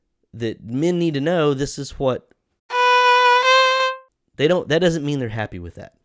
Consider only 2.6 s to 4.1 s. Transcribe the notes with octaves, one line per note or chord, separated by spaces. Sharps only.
B4
C5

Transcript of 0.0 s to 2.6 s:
that men need to know. This is what